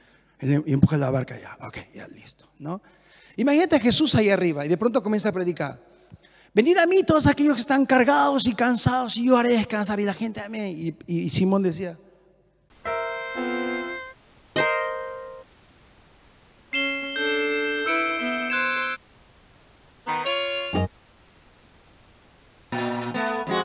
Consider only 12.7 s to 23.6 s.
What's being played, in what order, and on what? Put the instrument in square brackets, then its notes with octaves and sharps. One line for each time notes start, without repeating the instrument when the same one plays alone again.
[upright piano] A#4 E5 [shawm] C5
[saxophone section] F2 F4 [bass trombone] B3
[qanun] A#4 C5 D#5
[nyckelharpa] C#4 [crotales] C7 E7 G7
[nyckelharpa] D4 A4 [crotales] G6
[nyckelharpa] E4 B4 [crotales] E6 C#7 D7
[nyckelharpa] B3 E5
[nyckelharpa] C5 [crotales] F#6 G#6 E7
[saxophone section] D#3 B3 [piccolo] A#5
[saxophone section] F4 C#5 [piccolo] F7
[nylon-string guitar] F#2 F#4 D#5
[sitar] A#2
A3 B3
F2 G#3 F#4